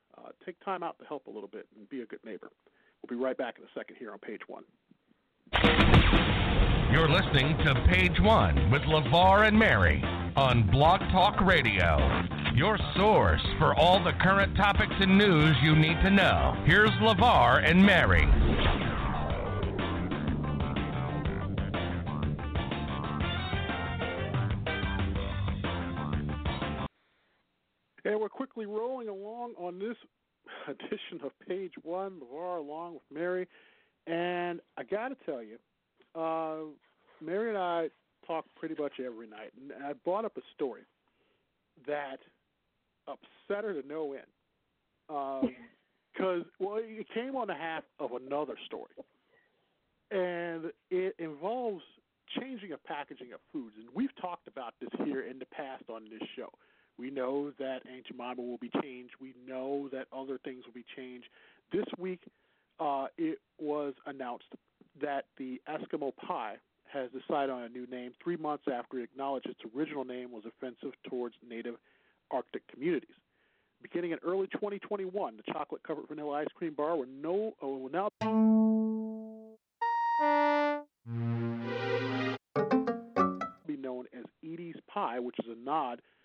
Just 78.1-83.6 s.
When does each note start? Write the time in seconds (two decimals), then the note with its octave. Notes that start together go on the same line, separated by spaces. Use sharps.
78.21 A3
79.82 A#5
80.21 D4
81.04 A#2
81.57 C4 G4 A#4 B4
82.01 G4 G#4 D#5 F5
82.56 D3 G#3
82.71 A3 C4 E4 C5
82.87 A#3
83.17 F#2 F#4 D5 E5
83.41 E5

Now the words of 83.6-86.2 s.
be known as Edy's Pie, which is a nod